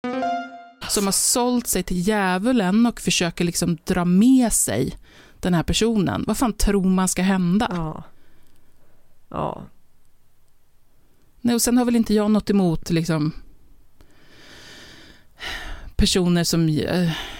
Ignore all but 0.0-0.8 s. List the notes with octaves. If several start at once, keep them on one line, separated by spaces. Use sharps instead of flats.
B3
C4
F5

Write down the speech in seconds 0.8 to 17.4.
som har sålt sig till djävulen och försöker liksom dra med sig den här personen. Vad fan tror man ska hända? Ja. Ja. Nej, och sen har väl inte jag något emot liksom, personer som, eh,